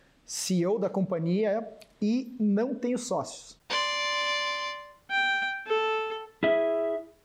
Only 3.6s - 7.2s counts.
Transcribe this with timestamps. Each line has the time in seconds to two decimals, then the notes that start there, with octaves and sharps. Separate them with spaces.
3.70 D5 C6
5.11 G5
5.67 A4
6.43 E4 G#4 E5